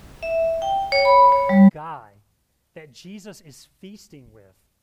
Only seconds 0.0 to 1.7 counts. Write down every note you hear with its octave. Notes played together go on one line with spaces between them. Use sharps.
E5
G5
C#5
B5
C#5
G3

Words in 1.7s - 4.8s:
guy that Jesus is feasting with.